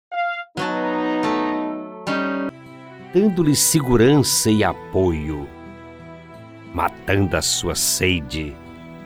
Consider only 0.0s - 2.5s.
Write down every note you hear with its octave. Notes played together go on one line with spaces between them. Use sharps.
F5
F#3 B3 D#4 F#4 A5
A3 A4
G3 C#4 D#4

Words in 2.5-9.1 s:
dando-lhe segurança e apoio, matando a sua sede,